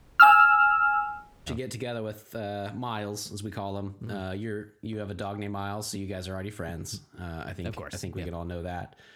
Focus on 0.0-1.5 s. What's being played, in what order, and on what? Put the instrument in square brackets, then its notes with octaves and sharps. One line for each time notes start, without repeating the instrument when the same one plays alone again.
[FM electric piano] G#5 E6 F6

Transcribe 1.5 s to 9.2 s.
should get together with uh, Miles, as we call him. Uh, you're you have a dog named Miles, so you guys are already friends. Uh, I think Of course, I think we yeah. can all know that,